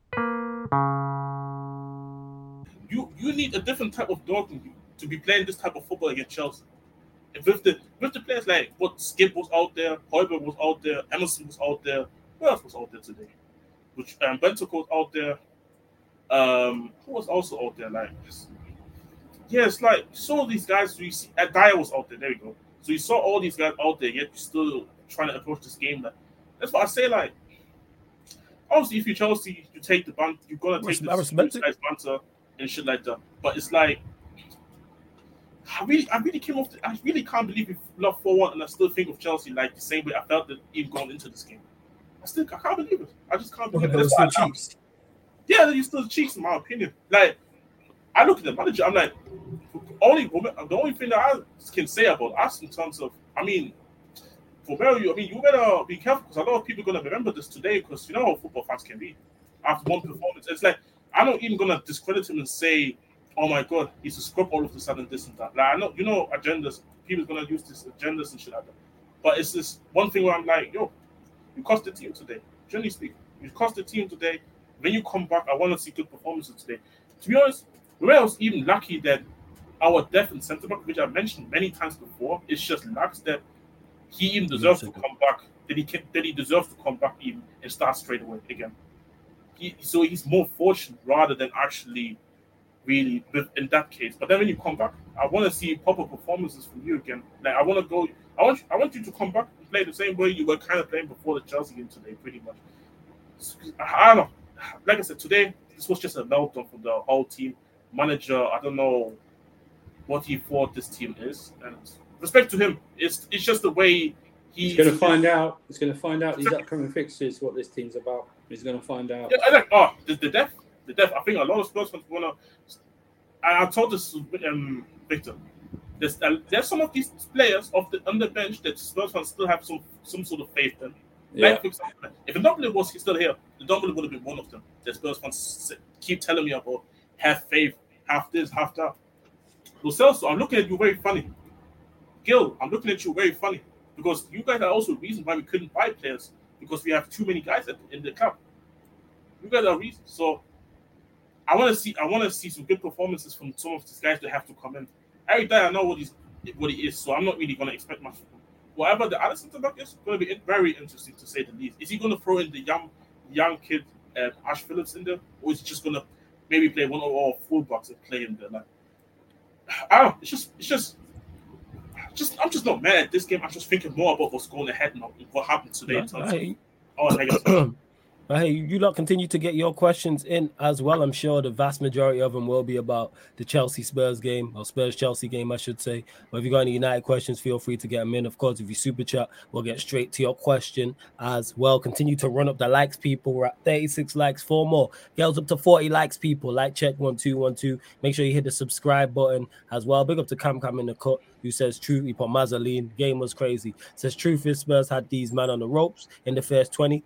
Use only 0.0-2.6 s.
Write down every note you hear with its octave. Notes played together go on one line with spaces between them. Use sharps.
A#3 B4
C#3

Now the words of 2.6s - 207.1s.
You you need a different type of dog to be playing this type of football against Chelsea. with the with the players like what Skipp was out there, Højbjerg was out there, Emerson was out there. Who else was out there today? Which um, Bentancur was out there. Um, who was also out there? Like, yeah, it's like you saw these guys. You see, uh, Dier was out there. There we go. So you saw all these guys out there, yet you're still trying to approach this game. Like, that's what I say. Like, obviously, if you Chelsea, you take the bunt. You're gonna take the banter and shit like that. But it's like I really, I really came off. The, I really can't believe we lost four one, and I still think of Chelsea like the same way I felt that even going into this game. I still, I can't believe it. I just can't believe it. Still cheeks. Yeah, you still cheeks, in my opinion. Like, I look at the manager. I'm like, only the only thing that I can say about us in terms of, I mean, for Mary, I mean, you better be careful because a lot of people are gonna remember this today because you know how football fans can be after one performance. It's like I'm not even gonna discredit him and say oh my god, he's a scrub all of a sudden, this and that. Like I know, you know, agendas. People's gonna use this agendas and shit like that. But it's this one thing where I'm like, yo, you cost the team today. Generally speaking, you cost the team today. When you come back, I want to see good performances today. To be honest, we I was even lucky that our depth and centre back, which I mentioned many times before, is just lacks that he even deserves to come back. That he can, that he deserves to come back even and start straight away again. He, so he's more fortunate rather than actually really in that case. But then when you come back, I want to see proper performances from you again. Like I want to go. I want. I want you to come back and play the same way you were kind of playing before the Chelsea game today, pretty much. I don't know. Like I said, today this was just a meltdown from the whole team. Manager, I don't know what he thought this team is, and respect to him. It's it's just the way he's going to find out. He's going to find out these upcoming fixtures what this team's about. He's going to find out. Yeah, I like. Oh, the, the death the depth. I think a lot of Spurs fans want to. I, told this um, Victor. There's, uh, there's some of these players off the on the bench that Spurs fans still have some some sort of faith in. Yeah. Like, example, if Ndombele was still here, the Ndombele would have been one of them. The Spurs fans keep telling me about have faith, have this, have that. Lo Celso, I'm looking at you very funny. Gil, I'm looking at you very funny because you guys are also the reason why we couldn't buy players because we have too many guys in the club. You guys are reason. So I want to see I want to see some good performances from some of these guys that have to come in. Every day I know what he's what he is, so I'm not really going to expect much. Whatever the other centre back is going to be very interesting to say the least. Is he going to throw in the young young kid uh, Ash Phillips in there, or is he just going to maybe play one of our fullbacks and play in there? Like, I don't. It's just it's just. Just, I'm just not mad at this game. I'm just thinking more about what's going ahead now, what happened today. in terms of, oh. But hey, you lot continue to get your questions in as well. I'm sure the vast majority of them will be about the Chelsea Spurs game or Spurs Chelsea game, I should say. But if you've got any United questions, feel free to get them in. Of course, if you super chat, we'll get straight to your question as well. Continue to run up the likes, people. We're at 36 likes, four more. Girls up to 40 likes, people. Like check one two one two. Make sure you hit the subscribe button as well. Big up to Cam Cam in the cut who says truth. He put Mazzoline. Game was crazy. Says truth is Spurs had these men on the ropes in the first 20.